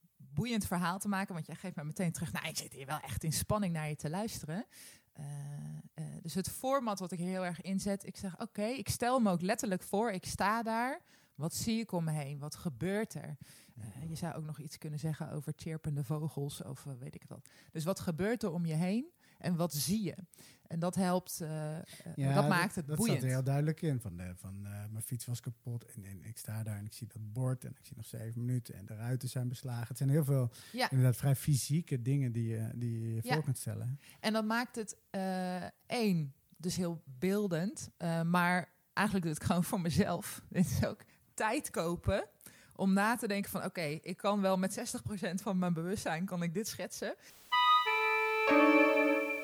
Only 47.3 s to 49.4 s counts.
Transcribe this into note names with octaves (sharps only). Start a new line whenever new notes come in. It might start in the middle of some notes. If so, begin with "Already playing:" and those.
B5 D#6
A4 D7
D4 D#4 C#5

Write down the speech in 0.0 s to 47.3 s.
boeiend verhaal te maken. Want jij geeft me meteen terug. Nou, ik zit hier wel echt in spanning naar je te luisteren. Uh, uh, dus het format wat ik heel erg inzet. Ik zeg, oké, ik stel me ook letterlijk voor. Ik sta daar. Wat zie ik om me heen? Wat gebeurt er? Uh, je zou ook nog iets kunnen zeggen over chirpende vogels of weet ik wat. Dus wat gebeurt er om je heen? En wat zie je? En dat helpt, uh, ja, dat maakt het dat, boeiend. Dat zat er heel duidelijk in. Van, de, van uh, mijn fiets was kapot en, en, ik sta daar en ik zie dat bord en ik zie nog zeven minuten en de ruiten zijn beslagen. Het zijn heel veel ja. inderdaad vrij fysieke dingen die je, die je voor ja. kunt stellen. En dat maakt het uh, één, dus heel beeldend, maar eigenlijk doe ik het gewoon voor mezelf. Dit is ook tijd kopen om na te denken van oké, okay, ik kan wel met 60% van mijn bewustzijn kan ik dit schetsen.